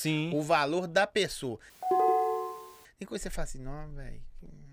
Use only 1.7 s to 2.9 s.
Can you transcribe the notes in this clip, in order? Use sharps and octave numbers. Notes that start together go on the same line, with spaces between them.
F#5
F#4
A4
F#4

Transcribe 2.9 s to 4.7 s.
Tem coisa que você fala assim, não, velho.